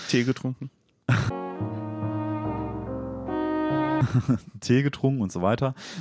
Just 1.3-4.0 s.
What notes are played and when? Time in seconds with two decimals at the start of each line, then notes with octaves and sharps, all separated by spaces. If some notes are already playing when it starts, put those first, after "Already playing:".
Already playing: F#3 A#3 C#4
1.60 A2 D#4
2.02 A2
2.45 C2
2.87 C4
3.28 D#4 F#4
3.70 C#3